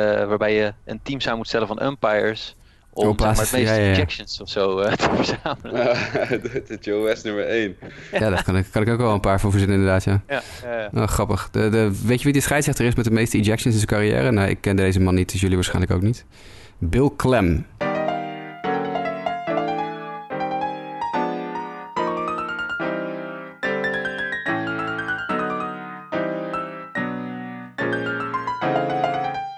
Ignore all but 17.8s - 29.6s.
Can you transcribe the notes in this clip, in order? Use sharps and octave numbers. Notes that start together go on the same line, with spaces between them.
D#3 G3 B3 D5
D#5
F5
D3 F#3 A#3 C#4 F#5
G5
F#5
F5
E5
F5
E3 A3 D4 E5
F5
G5
G#5
D#3 G3 C4
G5
G5
G#5
A#5
F3 G#3 B3 D4 A5
A#5
F3 A#3 D#4 B5
C#6
D6
D#6
E6
F6
F6
F6
E3 G3 C4 D#4
D3 G3 C4 A6
A6
G#6
G6
G#6
A#6
A2 E3 A3 C#4 A#6
F6
E6
F6
G6
F#6
F6
D3 F#3 B3 D#4 E6
D#6
D6
D#6
E3 G3 C4 D#4
E6
B2 F#3 B3 D4 A#6
A#2 F3 G#3 C#4 A6
G6
F6
E6
C6
B5
C#3 E3 A3 C4 D#4 F#5
F5
F#5
F5
F#5
G5
G5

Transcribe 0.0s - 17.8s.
waarbij je een team samen moet stellen van umpires. Om Op zeg maar, het meeste ja, ja, ja. ejections of zo eh, te verzamelen. de, de Joe West nummer 1. Ja, daar kan ik, kan ik ook wel een paar voor verzinnen inderdaad, ja. Ja, ja, ja. Oh, grappig. De, de, weet je wie die scheidsrechter is met de meeste ejections in zijn carrière? Nou, ik ken deze man niet, dus jullie waarschijnlijk ook niet. Bill Clem.